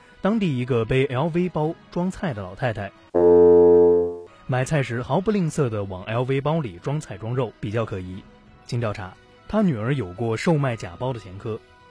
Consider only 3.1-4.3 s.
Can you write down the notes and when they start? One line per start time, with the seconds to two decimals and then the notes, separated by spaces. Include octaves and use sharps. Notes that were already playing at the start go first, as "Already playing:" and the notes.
3.14 F2